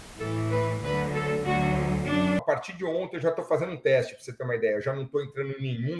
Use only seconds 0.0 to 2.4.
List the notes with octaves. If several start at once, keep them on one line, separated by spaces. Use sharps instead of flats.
A2 E3 A4
B4
D2 D3 F#3 B4
A4
D2 D3 F#3 F#4
F#2 D4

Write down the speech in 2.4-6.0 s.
partir de ontem, eu já estou fazendo um teste, para você ter uma ideia, eu já não estou entrando em nenhum